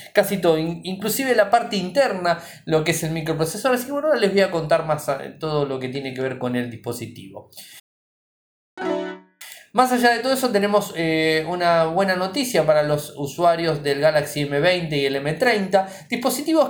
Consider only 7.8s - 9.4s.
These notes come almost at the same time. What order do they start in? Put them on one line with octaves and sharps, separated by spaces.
F#4 F#3 E4 D4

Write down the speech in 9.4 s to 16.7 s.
Más allá de todo eso, tenemos eh, una buena noticia para los usuarios del Galaxy M20 y el M30, dispositivos